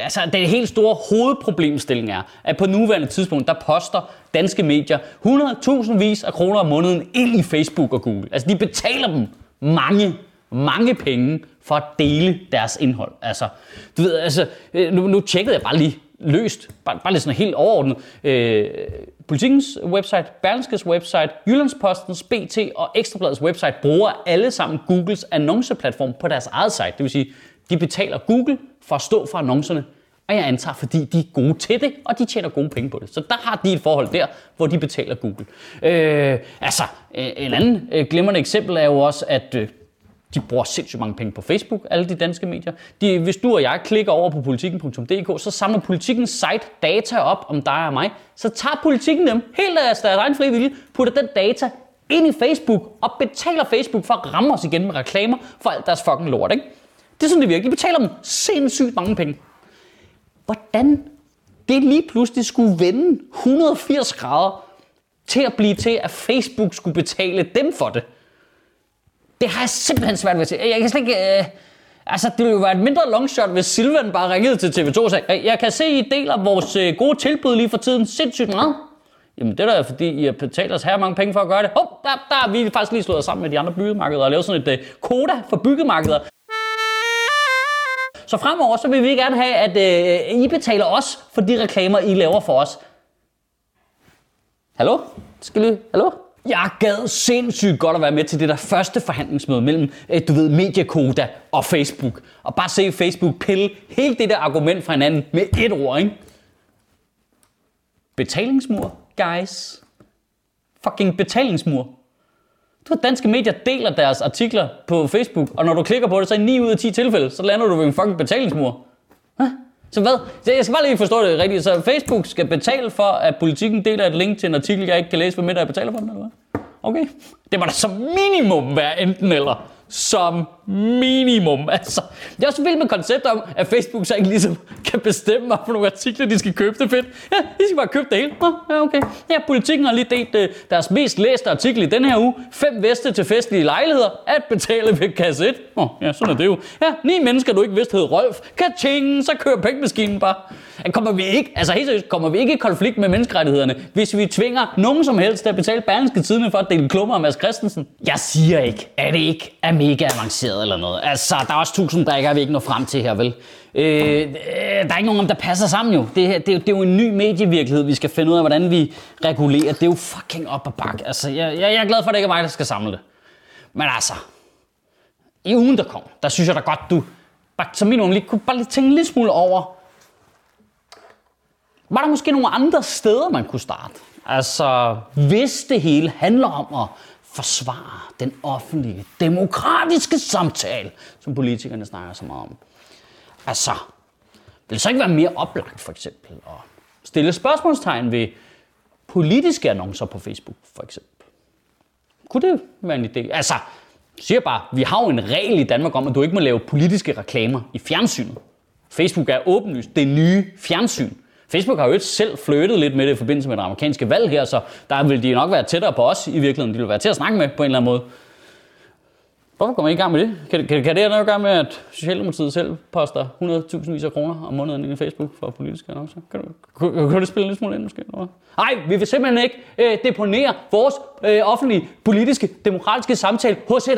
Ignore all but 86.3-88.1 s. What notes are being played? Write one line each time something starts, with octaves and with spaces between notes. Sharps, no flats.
A4
A4
A#4
D5
C5
D5
C5
C5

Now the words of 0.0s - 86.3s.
altså, det helt store hovedproblemstilling er, at på nuværende tidspunkt, der poster danske medier 100.000 vis af kroner om måneden ind i Facebook og Google. Altså, de betaler dem mange, mange penge for at dele deres indhold. Altså, du ved, altså, øh, nu, nu tjekkede jeg bare lige løst, bare, bare lidt sådan helt overordnet. Øh, Politikens website, Berlingskes website, Jyllandspostens, BT og Ekstrabladets website bruger alle sammen Googles annonceplatform på deres eget site. Det vil sige, de betaler Google for at stå for annoncerne, og jeg antager, fordi de er gode til det, og de tjener gode penge på det. Så der har de et forhold der, hvor de betaler Google. Øh, altså, øh, en anden øh, glimrende eksempel er jo også, at øh, de bruger sindssygt mange penge på Facebook, alle de danske medier. De, hvis du og jeg klikker over på politikken.dk, så samler politikken site data op om dig og mig. Så tager politikken dem helt af deres egen frivillige, putter den data ind i Facebook og betaler Facebook for at ramme os igen med reklamer for alt deres fucking lort. Ikke? Det er sådan, det virker. De betaler dem sindssygt mange penge. Hvordan det lige pludselig skulle vende 180 grader til at blive til, at Facebook skulle betale dem for det, det har jeg simpelthen svært ved at se. Jeg kan slet ikke... Øh, altså, det ville jo være et mindre longshot, hvis Silvan bare ringede til TV2 og sagde, jeg kan se, I deler vores øh, gode tilbud lige for tiden sindssygt meget. Jamen det er da fordi, I har betalt os her mange penge for at gøre det. Hov, der, der har vi faktisk lige slået sammen med de andre byggemarkeder og lavet sådan et uh, koda for byggemarkeder.